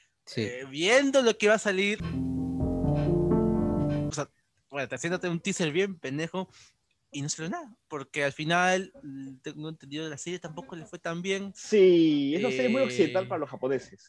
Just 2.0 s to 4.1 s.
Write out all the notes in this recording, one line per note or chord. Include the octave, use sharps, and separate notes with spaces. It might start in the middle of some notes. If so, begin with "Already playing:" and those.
Already playing: B1 E2
C3
D#3
F1
D3
F3
A3
G2
D3